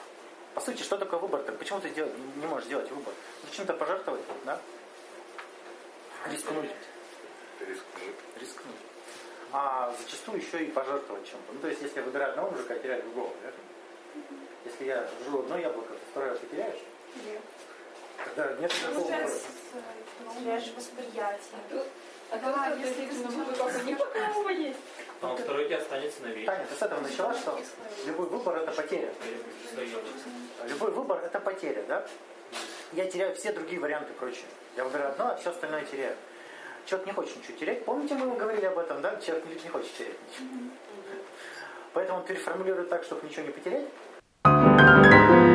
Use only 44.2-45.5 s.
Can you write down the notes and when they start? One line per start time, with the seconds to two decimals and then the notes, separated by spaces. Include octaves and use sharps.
44.45 D2 D#6
44.61 D3 G3 B3
44.78 D2 G6
44.87 F6
44.95 D3 G3 B3
45.04 G#6
45.11 G#2 B6
45.29 F3 B3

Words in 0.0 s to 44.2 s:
по сути, что такое выбор? Так почему ты дел- не можешь сделать выбор? Ну, Чем-то пожертвовать, да? Рискнуть. Рискнуть. Рискнуть. А зачастую еще и пожертвовать чем-то. Ну, то есть, если я выбираю одного мужика, я теряю другого, верно? Если я жру одно яблоко, то второе потеряешь? Нет. Тогда нет выбора. Получается, с, Теряешь восприятие. А Да, то, если если ты ты папа не пока есть. А он второй тебе останется навечно. Таня, ты с этого начала, что любой выбор это потеря. Любой выбор это потеря, да? Я теряю все другие варианты прочие. Я выбираю одно, а все остальное теряю. Человек не хочет ничего терять. Помните, мы говорили об этом, да? Человек не, не хочет терять ничего. Поэтому он переформулирует так, чтобы ничего не потерять.